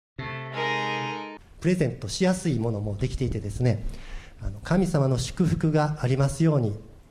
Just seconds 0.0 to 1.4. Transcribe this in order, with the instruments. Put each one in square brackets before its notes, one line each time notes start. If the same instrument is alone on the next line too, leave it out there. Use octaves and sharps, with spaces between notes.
[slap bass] C3 [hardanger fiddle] A3
[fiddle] G#3 A#4 [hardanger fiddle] D#4 A4